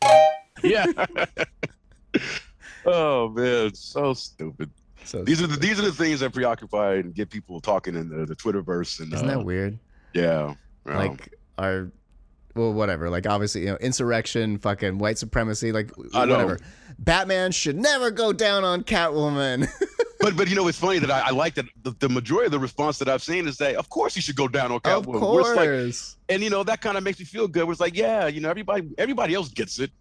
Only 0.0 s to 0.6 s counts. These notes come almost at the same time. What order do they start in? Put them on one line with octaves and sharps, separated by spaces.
G#5 C#5 D#5 G5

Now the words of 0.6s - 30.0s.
yeah oh man so stupid So these are the these are the things that preoccupy and get people talking in the, the twitterverse and isn't uh, that weird? yeah yeah. Like our well, whatever. Like obviously, you know, insurrection, fucking white supremacy, like whatever. Batman should never go down on Catwoman. but but you know it's funny that I, I like that the, the majority of the response that I've seen is that of course he should go down on of Catwoman. Where it's like, course. and you know that kind of makes me feel good. Where it's like, yeah, you know, everybody everybody else gets it.